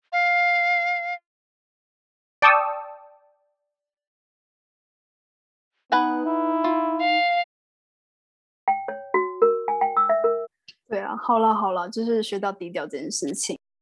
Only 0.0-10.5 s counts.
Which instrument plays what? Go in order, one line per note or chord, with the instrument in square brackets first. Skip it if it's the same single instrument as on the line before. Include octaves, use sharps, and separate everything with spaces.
[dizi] F5
[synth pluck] D5 G5 A5 C#6 D#6 E6
[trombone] B3 [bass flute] D#4 [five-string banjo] B4 F#5 G#5
[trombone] E4
[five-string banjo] F4
[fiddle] F5
[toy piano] G5
C#5
F#4
A#4
G#5
G5
E6
E5
A#4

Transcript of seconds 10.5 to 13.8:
对啊，好了好了，就是学到低调这件事情。